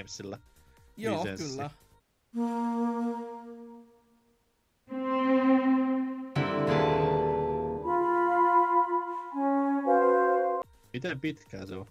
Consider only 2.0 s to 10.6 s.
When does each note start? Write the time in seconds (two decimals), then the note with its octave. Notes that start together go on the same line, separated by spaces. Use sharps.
2.34 A#3
4.89 C4
6.35 D3 G3 A#3 C4 E4
6.67 D#1 A#3 G#4 B4 A5
7.84 F4 B5
9.32 C#4 G#5
9.85 F#4 B4 C5 F5